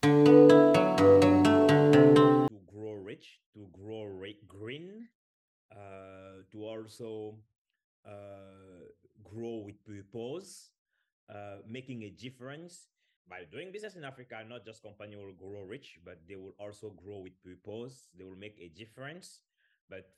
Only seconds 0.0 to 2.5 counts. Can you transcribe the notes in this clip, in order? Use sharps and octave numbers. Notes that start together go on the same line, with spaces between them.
D3
B3
E4
F#3
G2
F#3
A3
D3
C3
C4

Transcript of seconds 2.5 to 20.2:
to grow rich, to grow rate green, to also uh, grow with purpose, uh, making a difference by doing business in Africa, not just company will grow rich, but they will also grow with purpose. They will make a difference. But